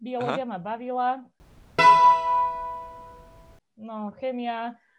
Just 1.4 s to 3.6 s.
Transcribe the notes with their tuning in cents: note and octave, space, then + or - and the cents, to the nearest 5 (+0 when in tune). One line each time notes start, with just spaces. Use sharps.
B4 +0 E5 +5